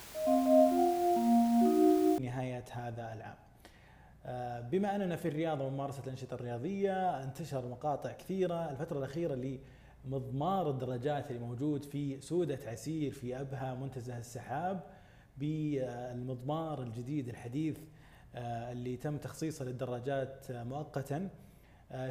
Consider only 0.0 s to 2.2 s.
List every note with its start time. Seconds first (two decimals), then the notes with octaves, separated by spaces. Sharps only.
0.15 D#5
0.27 C4 F5
0.46 D#5
0.57 F5
0.71 F4
0.78 F#5
0.86 F5
1.16 A#3
1.61 D#4 F#4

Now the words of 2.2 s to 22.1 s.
نهاية هذا العام. آه، بما أننا في الرياض وممارسة الأنشطة الرياضية انتشر مقاطع كثيرة الفترة الأخيرة لمضمار الدراجات اللي موجود في سوده عسير في أبها منتزه السحاب بالمضمار الجديد الحديث آه، اللي تم تخصيصه للدراجات مؤقتا. آه،